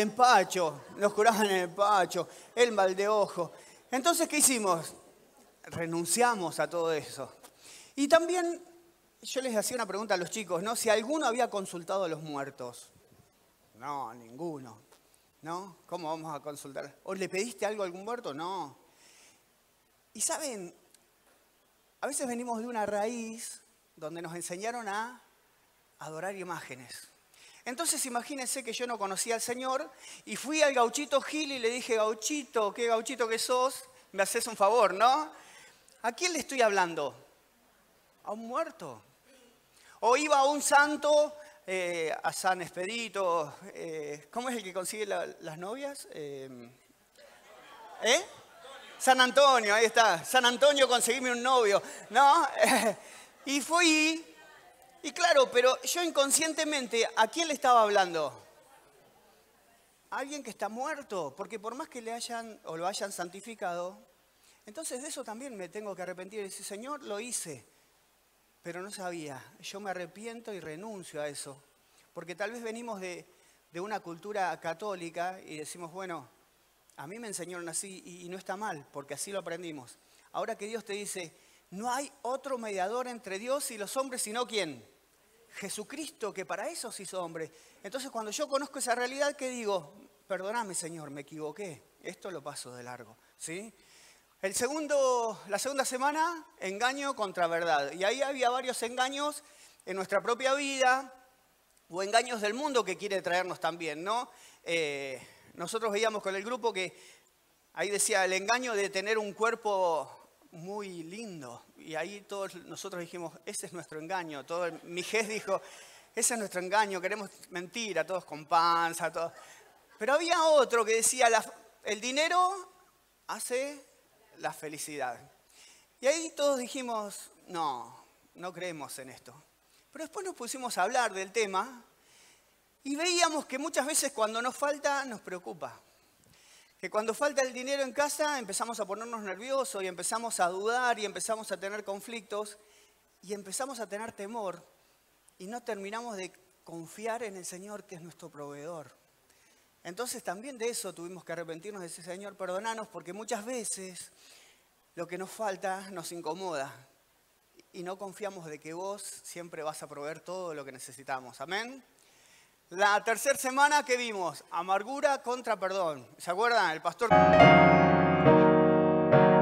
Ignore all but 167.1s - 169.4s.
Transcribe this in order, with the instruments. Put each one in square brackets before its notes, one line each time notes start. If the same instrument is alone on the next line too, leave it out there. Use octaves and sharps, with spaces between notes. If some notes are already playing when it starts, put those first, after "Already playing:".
Already playing: [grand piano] F2 D#3 F#3 C#4 D#5 F#5 G#5
D#5
F2 D#3 F#3 C#4 F5
D#3 F#3 A#3 D#4
D#3 F#3 A#3 D#4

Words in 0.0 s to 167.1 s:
empacho, nos curaban el empacho, el mal de ojo. Entonces, ¿qué hicimos? Renunciamos a todo eso. Y también yo les hacía una pregunta a los chicos, ¿no? Si alguno había consultado a los muertos. No, ninguno. ¿No? ¿Cómo vamos a consultar? ¿O le pediste algo a algún muerto? No. Y saben, a veces venimos de una raíz donde nos enseñaron a adorar imágenes. Entonces imagínense que yo no conocía al Señor y fui al gauchito Gil y le dije, gauchito, qué gauchito que sos, me haces un favor, ¿no? ¿A quién le estoy hablando? A un muerto. O iba a un santo, eh, a San Expedito, eh, ¿cómo es el que consigue las novias? Eh, ¿Eh? San Antonio, ahí está. San Antonio, conseguime un novio, ¿no? y fui y claro, pero yo inconscientemente, ¿a quién le estaba hablando? A alguien que está muerto, porque por más que le hayan o lo hayan santificado, entonces de eso también me tengo que arrepentir y decir, Señor, lo hice, pero no sabía. Yo me arrepiento y renuncio a eso, porque tal vez venimos de, de una cultura católica y decimos, bueno, a mí me enseñaron así y, y no está mal, porque así lo aprendimos. Ahora que Dios te dice, no hay otro mediador entre Dios y los hombres, sino quién? Jesucristo, que para eso se hizo hombre. Entonces cuando yo conozco esa realidad, ¿qué digo? Perdóname, Señor, me equivoqué. Esto lo paso de largo. ¿sí? El segundo, la segunda semana, engaño contra verdad. Y ahí había varios engaños en nuestra propia vida o engaños del mundo que quiere traernos también, ¿no? Eh, nosotros veíamos con el grupo que ahí decía el engaño de tener un cuerpo muy lindo. Y ahí todos nosotros dijimos, ese es nuestro engaño. Todo, mi jefe dijo, ese es nuestro engaño, queremos mentir a todos con panza, todos. Pero había otro que decía, el dinero hace la felicidad. Y ahí todos dijimos, no, no creemos en esto. Pero después nos pusimos a hablar del tema y veíamos que muchas veces cuando nos falta nos preocupa. Que cuando falta el dinero en casa empezamos a ponernos nerviosos y empezamos a dudar y empezamos a tener conflictos y empezamos a tener temor y no terminamos de confiar en el Señor que es nuestro proveedor. Entonces también de eso tuvimos que arrepentirnos de ese Señor, perdonanos, porque muchas veces lo que nos falta nos incomoda y no confiamos de que vos siempre vas a proveer todo lo que necesitamos. Amén. La tercera semana que vimos, amargura contra perdón. ¿Se acuerdan? El pastor